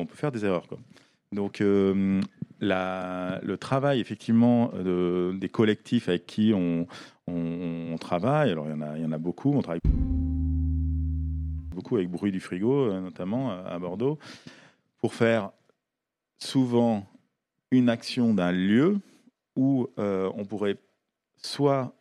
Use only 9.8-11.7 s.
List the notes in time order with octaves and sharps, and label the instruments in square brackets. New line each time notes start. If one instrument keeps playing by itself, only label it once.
[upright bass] D#2 C4